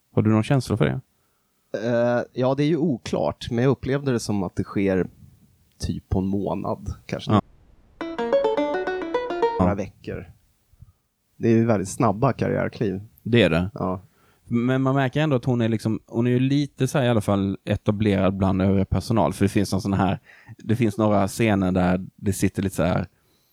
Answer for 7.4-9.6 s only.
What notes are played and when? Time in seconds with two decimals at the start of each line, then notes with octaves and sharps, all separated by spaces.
8.01 E4
8.18 A#3
8.33 C#5
8.44 A4
8.57 D4
8.74 F#4
8.87 F#4
9.02 E4
9.14 B4
9.30 F4
9.42 A#4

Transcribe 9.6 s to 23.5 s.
några veckor. Det är ju väldigt snabba karriärkliv. Det är det. Ja. Men man märker ändå att hon är liksom, hon är ju lite så här i alla fall etablerad bland övriga personal. För det finns någon sån här, det finns några scener där det sitter lite så här